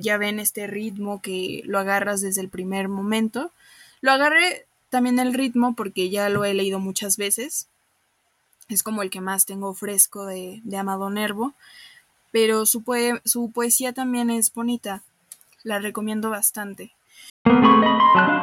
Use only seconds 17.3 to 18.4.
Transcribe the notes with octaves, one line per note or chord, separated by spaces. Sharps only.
A#3 B3
A3 C4 G#4 B5 C#6
D#5 B5
C6
F#3 A5 F#6
D4 D#5 F5